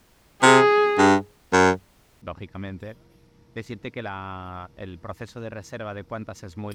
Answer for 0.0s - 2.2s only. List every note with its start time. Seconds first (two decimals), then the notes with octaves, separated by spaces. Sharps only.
0.42 C3 G#4
0.98 G2
1.53 F#2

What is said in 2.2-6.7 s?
lógicamente, decirte que la- el proceso de reserva de Cuantas es muy